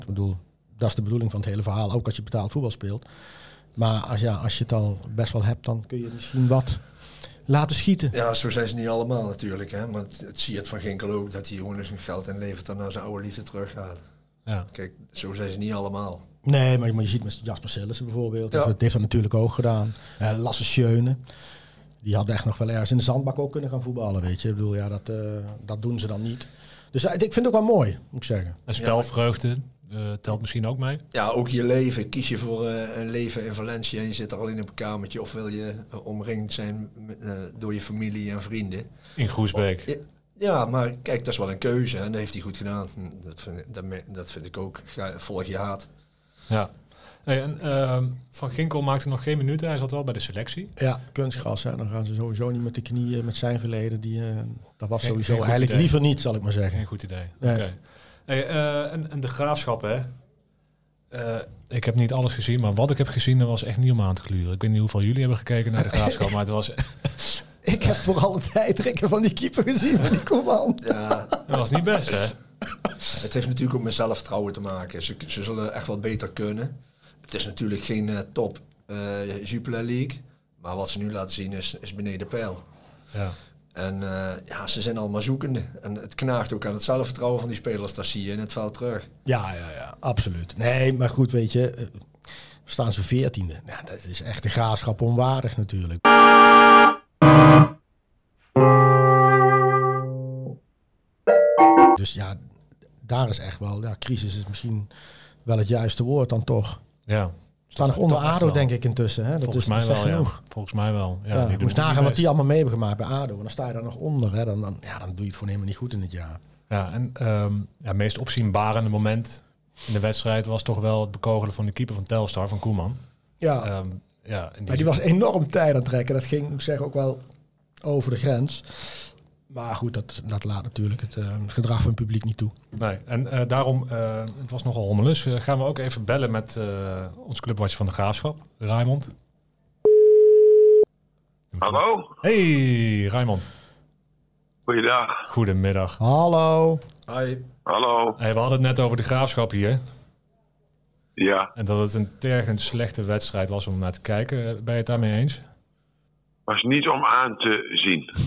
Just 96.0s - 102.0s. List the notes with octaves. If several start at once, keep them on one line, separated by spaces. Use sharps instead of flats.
A#3 D4 G#4 G5 D6 F6
D#2 B2 D3 D#3
C3 G4 G#4
A#4 B4 D5 E5 F5
E4 F5 G5 A5 C#6
C#4 E4 F4 B4 G5 C#6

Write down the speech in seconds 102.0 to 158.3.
Dus ja, daar is echt wel, ja, crisis is misschien wel het juiste woord dan toch. Ja. Staan nog onder ADO, denk ik, intussen. Hè? Dat Volgens is, mij wel, genoeg. Ja. Volgens mij wel. Ja, ja moest nagaan wat die allemaal mee hebben gemaakt bij ADO. En dan sta je daar nog onder. Hè? Dan, dan, ja, dan doe je het gewoon helemaal niet goed in het jaar. Ja, en um, ja, meest opzienbarende moment in de wedstrijd was toch wel het bekogelen van de keeper van Telstar, van Koeman. Ja, um, ja die maar die was enorm tijd aan het trekken. Dat ging, moet ik zeggen, ook wel over de grens. Maar goed, dat, dat laat natuurlijk het uh, gedrag van het publiek niet toe. Nee, en uh, daarom, uh, het was nogal hommelus, gaan we ook even bellen met ons clubwatch van de Graafschap, Raymond. Hallo? Hey, Raymond. Goeiedag. Goedemiddag. Hallo. Hi. Hallo. Hey, we hadden het net over de Graafschap hier. Ja. En dat het een tergend slechte wedstrijd was om naar te kijken. Ben je het daarmee eens? Was niet om aan te zien.